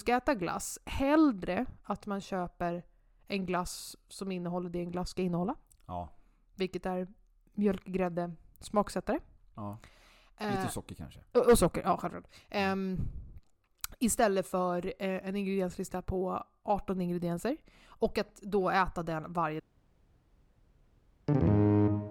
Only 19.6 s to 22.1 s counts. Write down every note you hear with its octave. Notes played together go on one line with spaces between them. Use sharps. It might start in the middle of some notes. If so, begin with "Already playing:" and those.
D3
C3
E2
G#2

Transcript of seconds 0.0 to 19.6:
ska äta glass, hellre att man köper en glass som innehåller det en glass ska innehålla. Ja. Vilket är mjölk, grädde, smaksättare. ja. Eh, Lite socker kanske. och, och socker, ja självklart. Ehm, istället för eh, en ingredienslista på 18 ingredienser. Och att då äta den varje